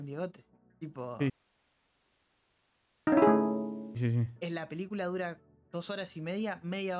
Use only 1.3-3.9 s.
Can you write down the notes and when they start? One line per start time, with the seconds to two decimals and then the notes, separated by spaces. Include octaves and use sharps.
3.07 D#4
3.12 C#4
3.17 E4
3.22 G#4
3.27 A3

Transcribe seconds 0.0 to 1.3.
Diegote. Tipo, Sí,